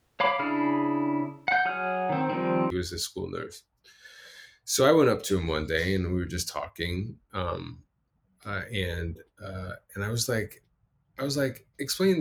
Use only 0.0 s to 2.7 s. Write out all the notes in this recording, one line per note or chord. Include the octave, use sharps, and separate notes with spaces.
C#5 F5 B5 D6
C#3 D4 E4 G#4 F6
F#5 G6
F#3 G#4 C#5 F#5 F6
D#3 C4
D#3 F3 G3 C4